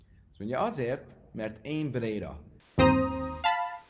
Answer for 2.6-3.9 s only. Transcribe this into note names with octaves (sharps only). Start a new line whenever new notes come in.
G1 D#2 C4 C5 A#5 D#6
F5 A5 B5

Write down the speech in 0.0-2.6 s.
Azt mondja, azért, mert én Bréra,